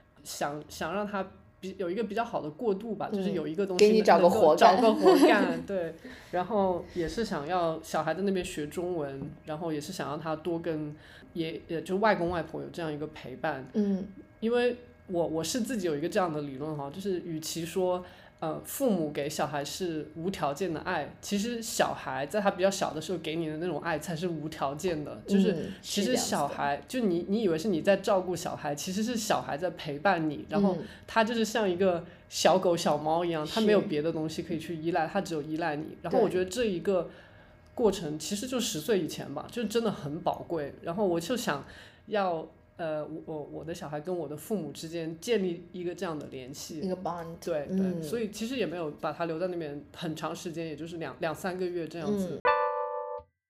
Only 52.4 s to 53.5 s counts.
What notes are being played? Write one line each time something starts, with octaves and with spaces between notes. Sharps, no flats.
B4 C5 D5 A5 D6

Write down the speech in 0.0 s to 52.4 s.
想想让他比有一个比较好的过渡吧，就是有一个东西能找个活，找个活干。对，然后也是想要小孩在那边学中文，然后也是想让他多跟爷也就外公外婆有这样一个陪伴。嗯，因为我我是自己有一个这样的理论哈，就是与其说。呃，父母给小孩是无条件的爱，其实小孩在他比较小的时候给你的那种爱才是无条件的，就是其实小孩就你你以为是你在照顾小孩，其实是小孩在陪伴你，然后他就是像一个小狗小猫一样，他没有别的东西可以去依赖，他只有依赖你。然后我觉得这一个过程其实就十岁以前吧，就真的很宝贵。然后我就想要。呃，我我的小孩跟我的父母之间建立一个这样的联系，一个 bond，对对，所以其实也没有把他留在那边很长时间，也就是两两三个月这样子。